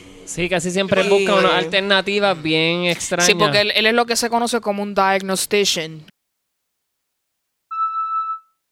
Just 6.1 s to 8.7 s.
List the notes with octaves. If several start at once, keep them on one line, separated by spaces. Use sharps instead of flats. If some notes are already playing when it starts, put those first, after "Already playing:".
E6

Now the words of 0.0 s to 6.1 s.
Sí, casi siempre busca unas alternativas bien extrañas. Sí, porque él, él es lo que se conoce como un diagnostician.